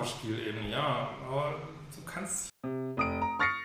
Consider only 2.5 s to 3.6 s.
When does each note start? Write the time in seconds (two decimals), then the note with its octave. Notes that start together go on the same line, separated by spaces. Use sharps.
2.64 C3
2.97 F1 D#6 D7
3.22 A#5
3.39 C#6 F6 A6 A#6 C7 C#7